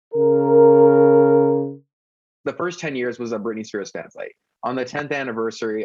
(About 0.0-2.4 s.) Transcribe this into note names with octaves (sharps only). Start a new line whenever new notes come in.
C#3 A#4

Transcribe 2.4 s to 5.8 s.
the first 10 years was a Britney Spears fan site. On the 10th anniversary